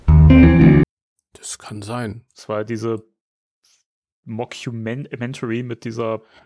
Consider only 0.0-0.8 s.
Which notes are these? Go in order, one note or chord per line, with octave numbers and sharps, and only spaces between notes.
D#2
C4
E3
D2